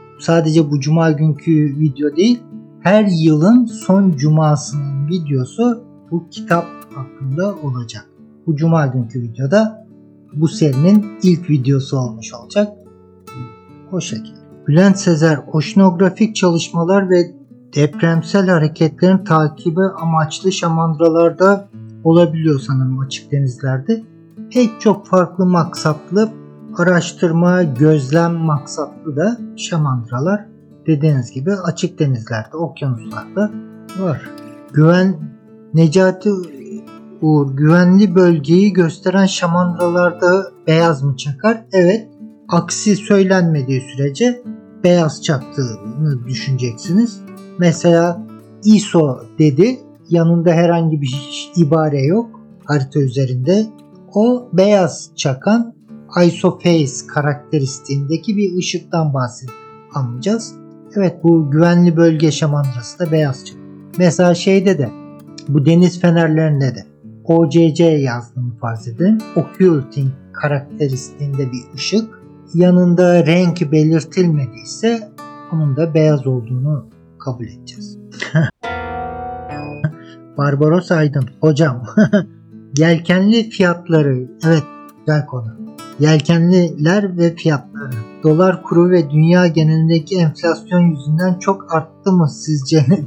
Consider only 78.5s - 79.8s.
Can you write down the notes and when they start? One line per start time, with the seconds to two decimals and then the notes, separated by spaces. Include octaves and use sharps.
78.63 B1 E2 G#2 F3 A#3 B3 F#5
79.48 A2 D3 D#7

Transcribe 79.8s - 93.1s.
Barbaros Aydın hocam yelkenli fiyatları evet güzel konu. Yelkenliler ve fiyatları dolar kuru ve dünya genelindeki enflasyon yüzünden çok arttı mı sizce ne